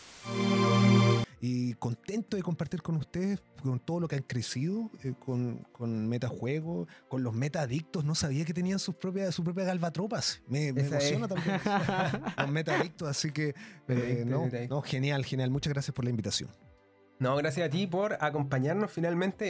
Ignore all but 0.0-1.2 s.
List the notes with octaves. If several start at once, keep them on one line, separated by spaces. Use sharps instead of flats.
A#2 G3 C6 D6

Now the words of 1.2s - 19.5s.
y contento de compartir con ustedes con todo lo que han crecido, eh, con, con metajuegos, con los metaadictos. No sabía que tenían sus propias, su propia galvatropas. Me, emociona es. también. los metaadictos, así que eh, no, no, genial, genial. Muchas gracias por la invitación. No, gracias a ti por acompañarnos finalmente.